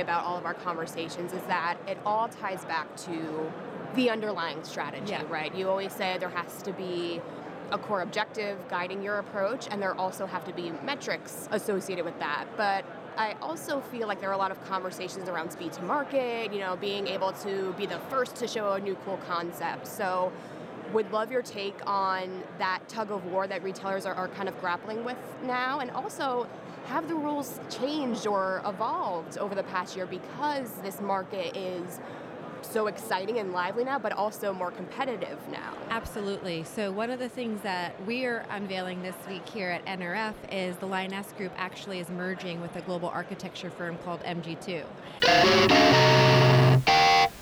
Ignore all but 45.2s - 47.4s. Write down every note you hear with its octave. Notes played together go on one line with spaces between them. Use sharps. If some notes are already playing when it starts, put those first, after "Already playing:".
B4 C5 F5
A2 F#4 G4 C#5
C#4 D4 F#4 A4 D#5 F5
C3 F#4 A4 D#5 A#5
A#4 F5 G5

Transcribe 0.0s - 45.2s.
about all of our conversations is that it all ties back to the underlying strategy yeah. right? You always say there has to be a core objective guiding your approach, and there also have to be metrics associated with that. But I also feel like there are a lot of conversations around speed to market, you know, being able to be the first to show a new cool concept. So, would love your take on that tug of war that retailers are, are kind of grappling with now, and also have the rules changed or evolved over the past year because this market is so exciting and lively now, but also more competitive now. Absolutely. So, one of the things that we are unveiling this week here at NRF is the Lion'esque Group actually is merging with a global architecture firm called MG2.